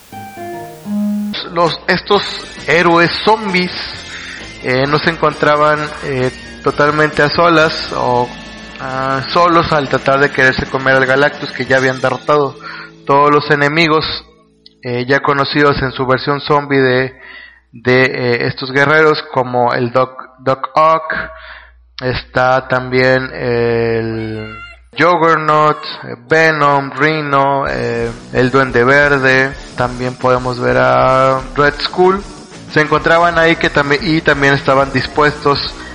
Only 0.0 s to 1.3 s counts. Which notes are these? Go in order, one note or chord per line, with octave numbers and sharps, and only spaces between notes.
G5
F4
D#3
G#3